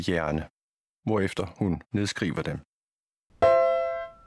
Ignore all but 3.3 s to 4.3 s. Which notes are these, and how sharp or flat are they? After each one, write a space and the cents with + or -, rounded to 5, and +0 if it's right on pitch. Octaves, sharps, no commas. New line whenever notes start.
C5 +5 E5 +25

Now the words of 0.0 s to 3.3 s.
hjerne, hvorefter hun nedskriver dem.